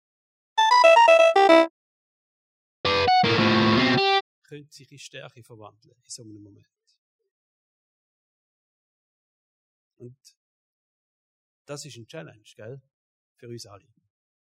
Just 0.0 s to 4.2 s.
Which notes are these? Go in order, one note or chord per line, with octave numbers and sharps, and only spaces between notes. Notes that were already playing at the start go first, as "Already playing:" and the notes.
A5
B5
E5
A#5
E5
E5
G4
E4
B4 D5
F#5
A2 A#3
A2 F3
B2 C4
G4